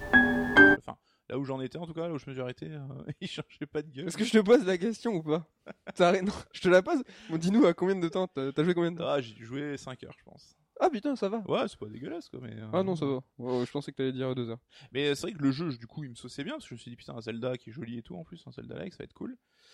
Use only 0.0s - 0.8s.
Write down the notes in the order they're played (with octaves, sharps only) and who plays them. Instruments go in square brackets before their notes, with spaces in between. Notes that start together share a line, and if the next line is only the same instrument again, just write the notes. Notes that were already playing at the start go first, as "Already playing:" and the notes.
Already playing: [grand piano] A6
[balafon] B3 [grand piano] G#6
[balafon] D4 G4 [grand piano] G6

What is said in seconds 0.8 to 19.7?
Enfin, là où j'en étais en tout cas, là où je me suis arrêté, euh, ils changeaient pas de gueule. Est-ce que je te pose la question ou pas? Non, je te la pose. Bon, dis-nous à combien de temps t'as t'as joué combien de temps? Ah, j'ai joué 5 heures, je pense. Ah putain, ça va. Ouais, c'est pas dégueulasse, quoi, mais. euh, Ah non, ça va. Ouais, je pensais que t'allais dire deux heures. Mais c'est vrai que le jeu, du coup, il me sauçait bien parce que je me suis dit putain, un Zelda qui est joli et tout en plus, un Zelda-like, ça va être cool.